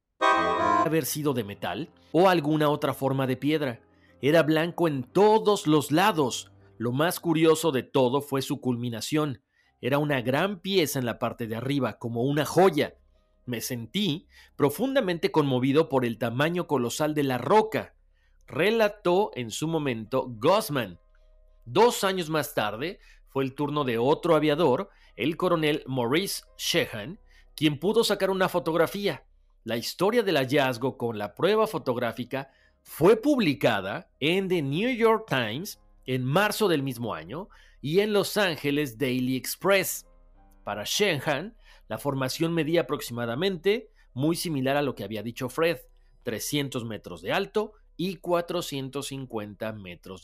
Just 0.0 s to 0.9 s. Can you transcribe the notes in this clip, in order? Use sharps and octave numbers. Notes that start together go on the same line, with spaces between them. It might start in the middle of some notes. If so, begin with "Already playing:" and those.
E4 G4 C5 D#5 C#6 D#6
F2
G#2 E4 F4